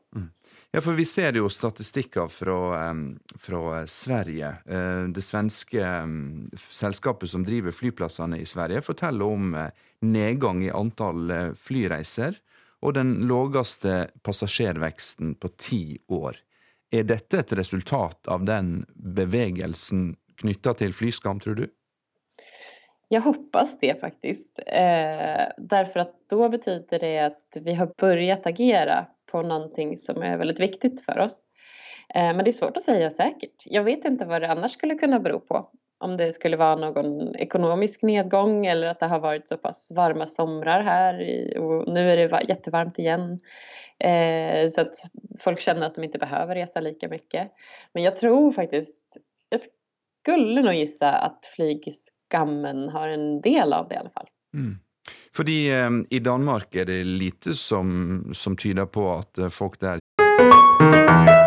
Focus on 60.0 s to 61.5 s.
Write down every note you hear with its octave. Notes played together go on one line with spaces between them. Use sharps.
G#4
B3
C#6
D#3
D#4
E2
E5